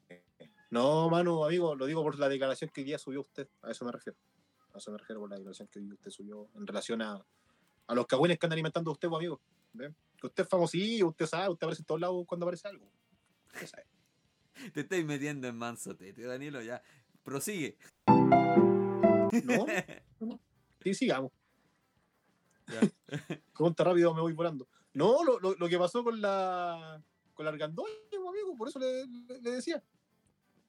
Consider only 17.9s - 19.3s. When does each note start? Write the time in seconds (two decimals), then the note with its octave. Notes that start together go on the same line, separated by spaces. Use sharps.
18.08 C3 E3 G3 A5
18.32 F5
18.55 A#2 G3
19.03 A2 G3 E5